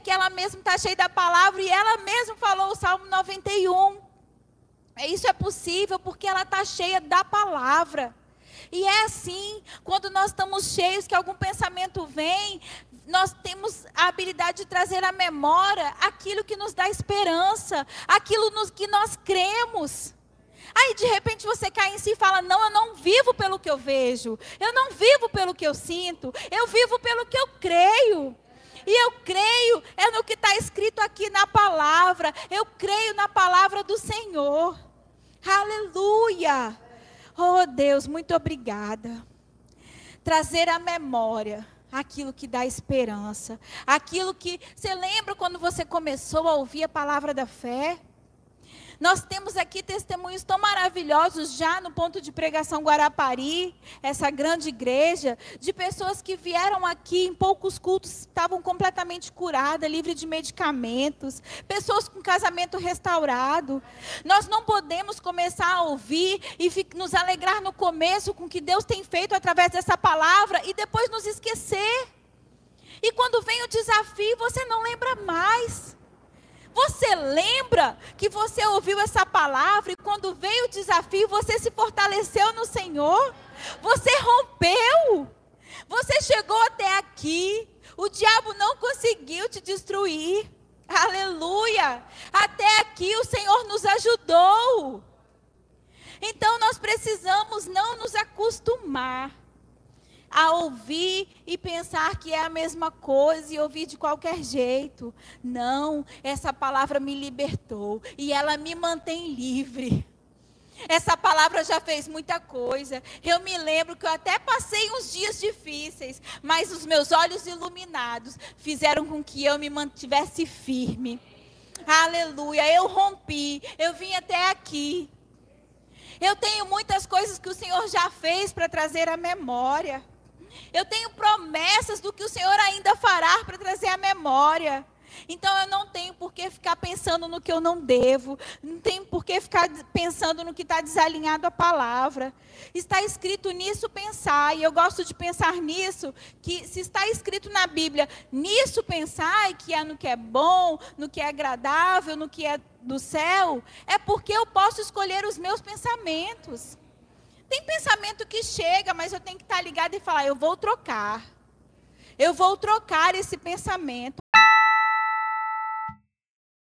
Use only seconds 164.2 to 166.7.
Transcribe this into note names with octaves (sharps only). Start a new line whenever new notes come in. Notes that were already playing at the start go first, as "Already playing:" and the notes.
A5 E6 B6